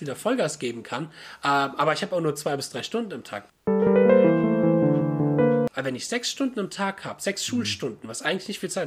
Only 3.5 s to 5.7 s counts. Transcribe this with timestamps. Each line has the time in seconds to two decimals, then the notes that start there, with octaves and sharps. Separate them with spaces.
3.67 G3 A4
3.82 G3 A#4
3.96 B4
4.05 A#3 C5
4.24 E3
4.43 A3
4.63 E3
4.82 D3
5.01 D3
5.20 D3
5.39 A#3 B4